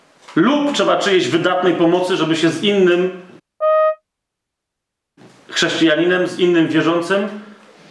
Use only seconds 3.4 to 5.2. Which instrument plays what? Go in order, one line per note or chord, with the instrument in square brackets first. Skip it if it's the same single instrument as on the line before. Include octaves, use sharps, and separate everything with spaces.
[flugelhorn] D#5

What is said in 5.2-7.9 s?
chrześcijaninem, z innym wierzącym,